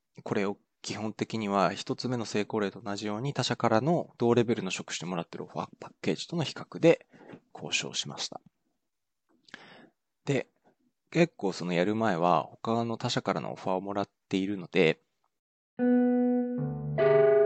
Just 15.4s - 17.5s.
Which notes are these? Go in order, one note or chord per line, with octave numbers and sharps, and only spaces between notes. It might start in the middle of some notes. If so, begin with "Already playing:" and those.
B3
D2
G4 G#4 E5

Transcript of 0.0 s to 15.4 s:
これを基本的には一つ目の成功例と同じように他社からの同レベルの職種でもらっているオファーパッケージとの比較で交渉しました。で、結構そのやる前は他の他社からのオファーをもらっているので、